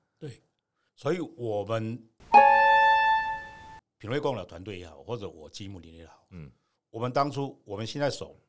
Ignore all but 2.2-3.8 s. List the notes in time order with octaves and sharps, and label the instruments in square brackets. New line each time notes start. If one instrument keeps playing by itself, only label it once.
[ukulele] C#5 G#5 [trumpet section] A5